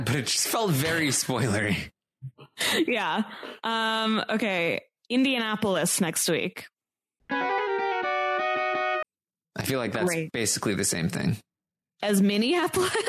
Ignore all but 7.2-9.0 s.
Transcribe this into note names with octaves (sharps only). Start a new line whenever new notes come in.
C#4 B4
F#4
G4
G#4
G4 A#4
G4
F#4
F#4 D5
F#4 D#5
F#4
F#4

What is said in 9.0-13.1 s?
I feel like that's Great. basically the same thing. as Minneapolis.